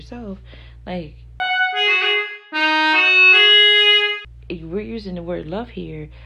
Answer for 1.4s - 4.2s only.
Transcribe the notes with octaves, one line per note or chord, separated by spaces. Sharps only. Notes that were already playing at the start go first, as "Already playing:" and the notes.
Already playing: F#5
G#4
F#4
G#4
D#4
F#4
G#4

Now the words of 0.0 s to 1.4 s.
yourself, like